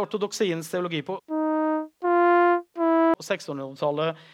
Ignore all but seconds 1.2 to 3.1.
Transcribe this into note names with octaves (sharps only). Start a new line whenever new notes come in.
D#4
F4
E4